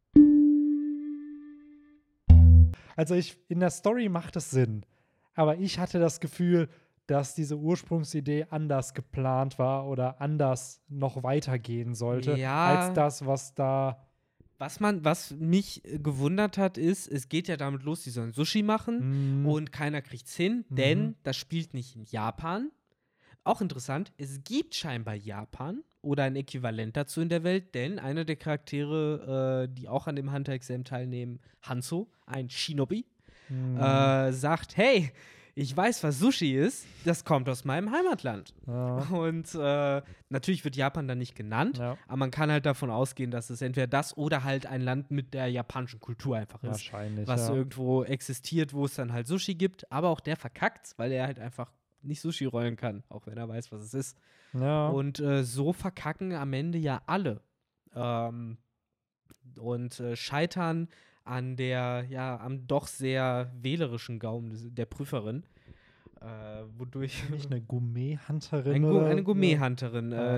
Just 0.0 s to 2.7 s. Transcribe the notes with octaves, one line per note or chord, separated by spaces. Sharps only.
D4
E2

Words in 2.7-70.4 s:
also ich, in der Story macht es Sinn, aber ich hatte das Gefühl, dass diese Ursprungsidee anders geplant war oder anders noch weitergehen sollte, Ja. als das, was da Was man, was mich gewundert hat, ist, es geht ja damit los, die sollen Sushi machen Mhm. und keiner kriegt's hin, denn das spielt nicht in Japan. Auch interessant, es gibt scheinbar Japan oder ein Äquivalent dazu in der Welt, denn einer der Charaktere, äh, die auch an dem Hunter-Exam teilnehmen, Hanzo, ein Shinobi, Mhm. äh, sagt, hey, ich weiß, was Sushi ist, das kommt aus meinem Heimatland. Ja. Und äh, natürlich wird Japan dann nicht genannt, Ja. aber man kann halt davon ausgehen, dass es entweder das oder halt ein Land mit der japanischen Kultur einfach ist. Wahrscheinlich, Was ja. irgendwo existiert, wo es dann halt Sushi gibt, aber auch der verkackt, weil er halt einfach nicht Sushi rollen kann, auch wenn er weiß, was es ist. Und äh, so verkacken am Ende ja alle. Ähm, und äh, scheitern an der, ja, am doch sehr wählerischen Gaumen der Prüferin. Äh, wodurch nicht eine Gourmet-Hunterin ein eine Gourmet-Hunterin, Ja.